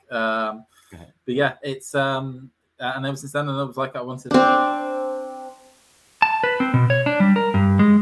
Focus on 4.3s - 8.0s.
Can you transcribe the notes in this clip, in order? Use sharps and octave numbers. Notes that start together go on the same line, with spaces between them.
C4 D4
A5
B4
C4
B2
C#5
D4
G3
A#4
G2
G#3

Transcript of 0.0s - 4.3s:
Um, but yeah, it's um, uh, and ever since then, and I was like, I wanted